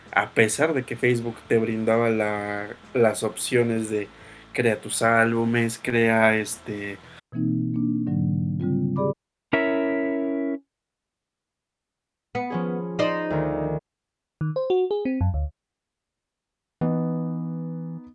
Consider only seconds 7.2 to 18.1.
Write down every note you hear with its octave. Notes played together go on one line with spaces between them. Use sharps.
B2 E3 A#3 C4 D#4
A#3 D4
G#2 D3 F#3
C#3 G3 C4 F4
G4 G#4 D5 B5 D6
C#4 E4 A#4 C#5 E5
B3 C#7
F3 C#4 G#4
D#4 C5 D5
D2 D#3
D#3
C5
F#4
G#4
C4
F#2
D2
E3 B3 D#4